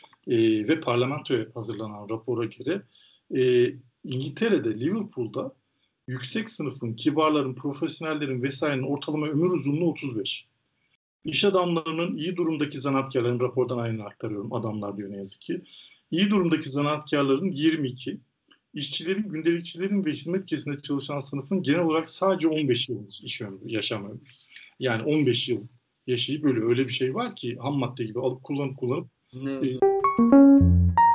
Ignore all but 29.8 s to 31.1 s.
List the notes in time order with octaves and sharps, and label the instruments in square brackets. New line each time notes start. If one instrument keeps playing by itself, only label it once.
[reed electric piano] G4
C#6
A#3
C#4
F2
A#5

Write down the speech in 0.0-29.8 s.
e, ve parlamentoya hazırlanan rapora göre e, İngiltere'de Liverpool'da yüksek sınıfın, kibarların, profesyonellerin vesairenin ortalama ömür uzunluğu 35. İş adamlarının iyi durumdaki zanaatkarların rapordan aynı aktarıyorum. Adamlar diyor ne yazık ki. İyi durumdaki zanaatkarların 22, işçilerin, gündelikçilerin ve hizmet kesiminde çalışan sınıfın genel olarak sadece 15 yıl iş ömrü, yaşam ömrü. Yani 15 yıl yaşayıp böyle öyle bir şey var ki ham madde gibi alıp kullanıp kullanıp evet.